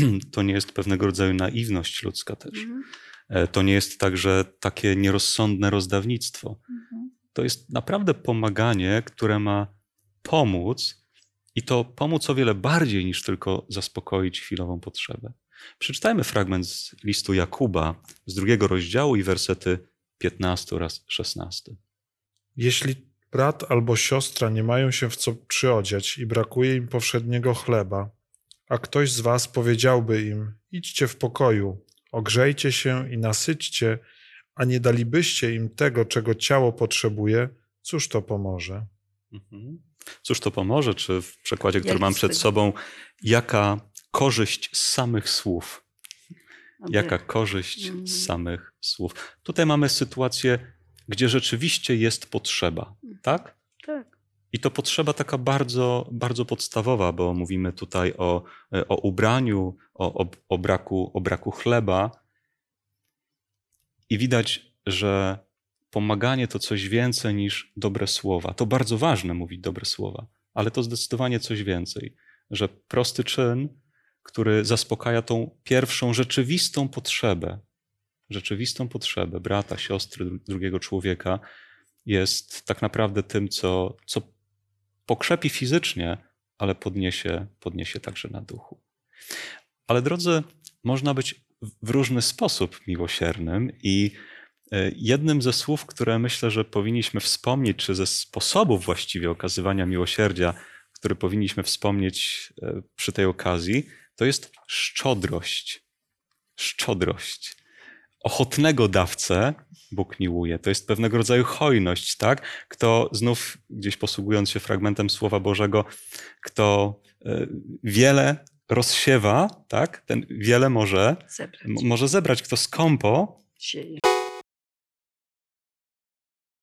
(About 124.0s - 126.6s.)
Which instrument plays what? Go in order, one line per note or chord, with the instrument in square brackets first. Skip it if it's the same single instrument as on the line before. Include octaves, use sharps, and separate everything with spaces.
[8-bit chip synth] F#4 G#4 B4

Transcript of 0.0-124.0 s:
to nie jest pewnego rodzaju naiwność ludzka też. Mhm. E, To nie jest także takie nierozsądne rozdawnictwo. To jest naprawdę pomaganie, które ma pomóc i to pomóc o wiele bardziej niż tylko zaspokoić chwilową potrzebę. Przeczytajmy fragment z listu Jakuba z drugiego rozdziału i wersety 15 oraz 16. Jeśli Brat albo siostra nie mają się w co przyodziać i brakuje im powszedniego chleba, a ktoś z was powiedziałby im: Idźcie w pokoju, ogrzejcie się i nasyćcie, a nie dalibyście im tego, czego ciało potrzebuje, cóż to pomoże? Mhm. Cóż to pomoże? Czy w przekładzie, który mam przed tego? sobą, jaka korzyść z samych słów? Jaka korzyść Mhm. z samych słów? Tutaj mamy sytuację, gdzie rzeczywiście jest potrzeba, tak? Tak. I to potrzeba taka bardzo, bardzo podstawowa, bo mówimy tutaj o, o ubraniu, o, o, braku, o braku chleba. I widać, że pomaganie to coś więcej niż dobre słowa. To bardzo ważne mówić dobre słowa, ale to zdecydowanie coś więcej. Że prosty czyn, który zaspokaja tą pierwszą rzeczywistą potrzebę, rzeczywistą potrzebę brata, siostry, dru- drugiego człowieka, jest tak naprawdę tym, co, co pokrzepi fizycznie, ale podniesie, podniesie także na duchu. Ale drodzy, można być w różny sposób miłosiernym i e, jednym ze słów, które myślę, że powinniśmy wspomnieć, czy ze sposobów właściwie okazywania miłosierdzia, który powinniśmy wspomnieć e, przy tej okazji, to jest szczodrość. Szczodrość. Ochotnego dawcę Bóg miłuje. To jest pewnego rodzaju hojność, tak? Kto znów, gdzieś posługując się fragmentem Słowa Bożego, kto e, wiele rozsiewa, tak? Ten wiele może, Zebrać. może zebrać. Kto skąpo Sieje.